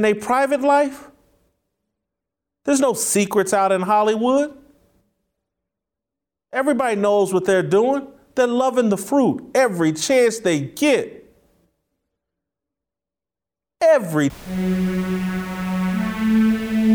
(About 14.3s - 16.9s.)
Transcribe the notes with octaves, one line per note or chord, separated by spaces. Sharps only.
F#3
F#3
A3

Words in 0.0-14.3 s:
their private life, there's no secrets out in Hollywood. Everybody knows what they're doing. They're loving the fruit every chance they get. Every